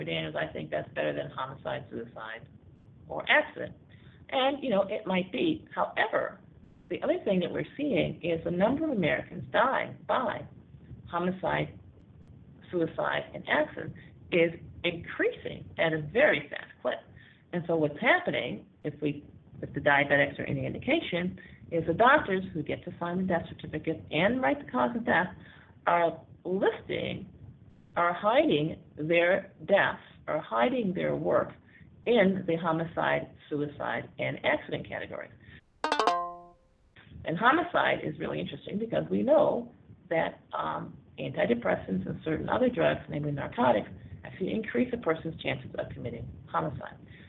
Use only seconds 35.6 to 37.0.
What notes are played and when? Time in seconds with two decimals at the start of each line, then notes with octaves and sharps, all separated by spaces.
35.84 D#4
35.92 D4
35.99 A3
36.07 F3